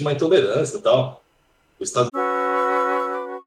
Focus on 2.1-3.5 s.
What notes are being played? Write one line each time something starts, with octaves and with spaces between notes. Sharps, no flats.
C#4 F#4 B4 C#6 E6
E6
D6
C#6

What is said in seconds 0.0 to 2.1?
uma intolerância e tal. O Estado